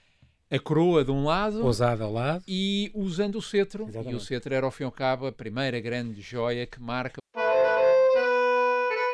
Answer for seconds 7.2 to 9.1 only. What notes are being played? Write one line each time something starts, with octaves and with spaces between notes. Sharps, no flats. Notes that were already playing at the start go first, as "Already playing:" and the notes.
A3 B4
C5
B4
C5
C5
B3 B4
A4
B4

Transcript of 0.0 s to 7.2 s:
a coroa de um lado, pousada ao lado, e usando o cetro. Exatamente. E o cetro era, ao fim e ao cabo, a primeira grande joia que marca